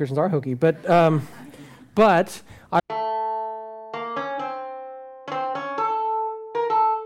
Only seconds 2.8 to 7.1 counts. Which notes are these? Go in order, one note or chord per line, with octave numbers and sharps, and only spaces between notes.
A3
A#3
C#4
C4
C#4
C4
C#4
A4
A#4
A4